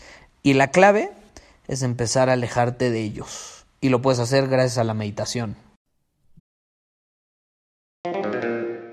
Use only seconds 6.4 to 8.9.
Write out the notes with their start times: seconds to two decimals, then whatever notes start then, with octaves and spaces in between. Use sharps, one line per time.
8.05 F3
8.14 G3
8.24 G#2
8.33 B2
8.42 A#2